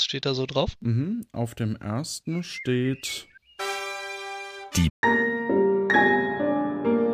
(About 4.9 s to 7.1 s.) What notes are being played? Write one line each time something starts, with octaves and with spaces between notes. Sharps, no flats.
A#3 A#5 A#6
G3
A#6
G3 G#5 G#6
D4
A#3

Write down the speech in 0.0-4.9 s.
steht da so drauf? Mhm. Auf dem ersten steht die